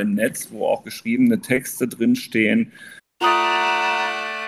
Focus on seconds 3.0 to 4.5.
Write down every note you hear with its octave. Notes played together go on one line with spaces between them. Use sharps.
A3 F4 D5 F#5 A#5 D#6 F#6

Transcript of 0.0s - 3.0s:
im Netz, wo auch geschriebene Texte drinstehen,